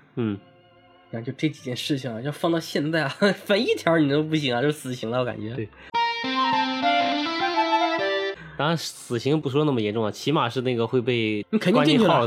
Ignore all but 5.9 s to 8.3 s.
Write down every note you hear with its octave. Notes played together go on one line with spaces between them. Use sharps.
A#4 A#5
C4
C6
A#5
C4 A5
D4 F5
C4
D4
E4
F4 G5
E4 A5
A5
F5
E5
G4 D5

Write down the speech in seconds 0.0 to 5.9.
嗯，然后就这几件事情啊，要放到现在啊，反一条你都不行啊，就是死刑了，我感觉。对